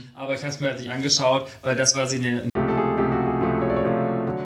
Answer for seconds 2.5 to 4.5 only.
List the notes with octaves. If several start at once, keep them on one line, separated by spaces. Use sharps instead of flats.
C#2 C3 F3 A3 G4
A4
G#4
C#2 C3 F3 A3 G4
F#4
G#4
C#2 C3 F3 A3
C#5
D5
C#5
C#2 C3 F3 A3
D3 F#3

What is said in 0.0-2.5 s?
aber ich habe es mir halt nicht angeschaut, weil das, was ich in der, in